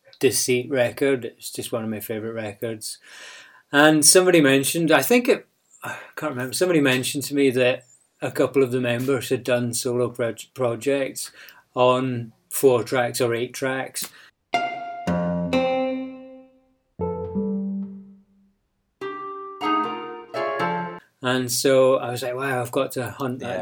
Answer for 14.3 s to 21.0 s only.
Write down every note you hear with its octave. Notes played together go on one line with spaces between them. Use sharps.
F5
F2
C4
F2 A4 B4
G3
G4
A3 D#4 G#4 F#5 A#5
F4 A#4
F4 G#4 C#5 D5 E5
F3 A4 C5 A5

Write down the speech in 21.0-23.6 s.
And so I was like, wow, I've got to hunt that Yeah.